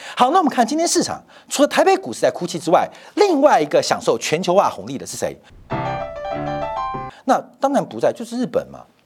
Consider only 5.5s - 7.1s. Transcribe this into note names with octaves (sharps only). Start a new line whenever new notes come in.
C2 C3 E3 E5 A5
D5 G5
E5
D5
G5
D2 D3 E5
D5 G5
E5 A5
G5 C6
C3